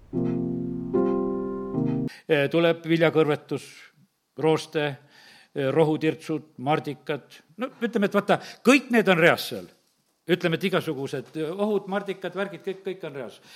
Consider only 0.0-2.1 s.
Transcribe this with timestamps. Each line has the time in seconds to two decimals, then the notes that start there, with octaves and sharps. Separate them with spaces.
0.13 C3 F3 A#3
0.93 G3 C4 F4
1.74 C3 D#3 A#3